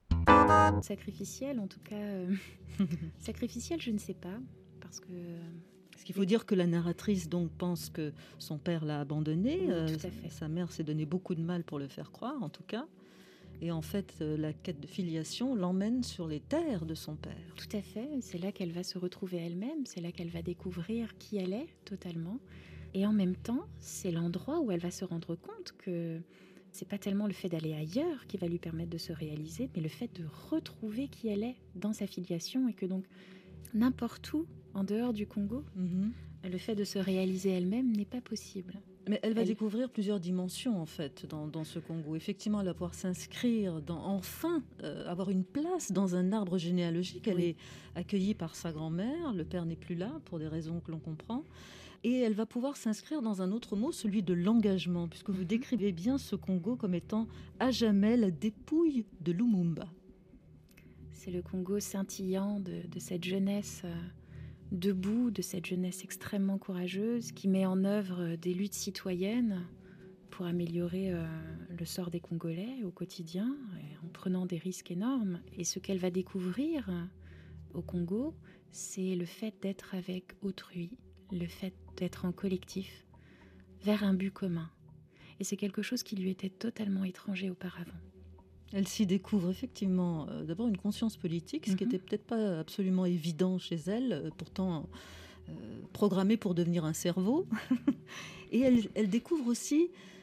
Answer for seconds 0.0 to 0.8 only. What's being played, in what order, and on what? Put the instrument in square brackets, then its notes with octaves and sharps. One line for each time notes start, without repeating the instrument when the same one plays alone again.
[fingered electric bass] E2
[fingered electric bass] E2 G#3 C4 [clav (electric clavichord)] G#2 B4 A5 [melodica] D4
[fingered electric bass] F#2 [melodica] D#4 G#4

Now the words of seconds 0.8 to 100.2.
sacrificielle, en tout cas. Euh, sacrificielle, je ne sais pas, parce que. Parce qu'il faut dire que la narratrice donc pense que son père l'a abandonné. tout à euh, fait. Sa mère s'est donné beaucoup de mal pour le faire croire, en tout cas. Et en fait, euh, la quête de filiation l'emmène sur les terres de son père. Tout à fait. C'est là qu'elle va se retrouver elle-même. C'est là qu'elle va découvrir qui elle est totalement. Et en même temps, c'est l'endroit où elle va se rendre compte que c'est pas tellement le fait d'aller ailleurs qui va lui permettre de se réaliser, mais le fait de retrouver qui elle est dans sa filiation et que donc n'importe où en dehors du Congo, mhm. le fait de se réaliser elle-même n'est pas possible. Mais elle va découvrir plusieurs dimensions en fait dans, ce Congo. Effectivement, elle va pouvoir s'inscrire, dans, enfin euh, avoir une place dans un arbre généalogique. Elle est accueillie par sa grand-mère, le père n'est plus là pour des raisons que l'on comprend. Et elle va pouvoir s'inscrire dans un autre mot, celui de l'engagement, puisque vous mhm. décrivez bien ce Congo comme étant à jamais la dépouille de Lumumba. C'est le Congo scintillant de, cette jeunesse. Euh, debout de cette jeunesse extrêmement courageuse qui met en œuvre des luttes citoyennes pour améliorer euh, le sort des Congolais au quotidien en prenant des risques énormes. Et ce qu'elle va découvrir au Congo, c'est le fait d'être avec autrui, le fait d'être en collectif vers un but commun. Et c'est quelque chose qui lui était totalement étranger auparavant. Elle s'y découvre effectivement euh, d'abord une conscience politique, ce qui n'était mhm. peut-être pas absolument évident chez elle, euh, pourtant euh, programmée pour devenir un cerveau. Et elle, découvre aussi